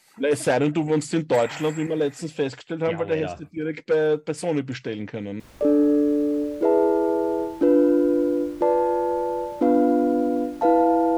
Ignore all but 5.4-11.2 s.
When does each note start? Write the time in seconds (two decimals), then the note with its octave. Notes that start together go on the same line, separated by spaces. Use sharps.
5.61 D4 A4 D5
6.61 E4 G#4 B4 E5 A5
7.61 D4 F4 B4
8.61 F4 B4 D5 A5
9.61 B3 D4 F4 B4 F5
10.61 E4 B4 F5 A5